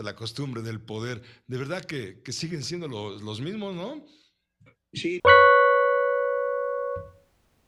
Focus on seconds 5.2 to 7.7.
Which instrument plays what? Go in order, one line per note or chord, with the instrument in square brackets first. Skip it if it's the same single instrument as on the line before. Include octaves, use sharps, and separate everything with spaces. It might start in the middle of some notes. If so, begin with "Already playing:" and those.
[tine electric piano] B4 C#5 C#6 F#6 B6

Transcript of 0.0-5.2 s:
de la costumbre del poder, de verdad que, que siguen siendo los, los, mismos, ¿no? Sí,